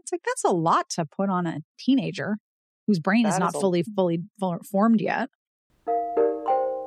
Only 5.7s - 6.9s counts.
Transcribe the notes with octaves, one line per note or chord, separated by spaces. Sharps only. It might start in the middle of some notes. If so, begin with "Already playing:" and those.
D#4 A#4 F5
D#4 G4 A#4 D5
C5 G5 C6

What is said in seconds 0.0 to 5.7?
It's like that's a lot to put on a teenager whose brain is not is a- fully fully formed yet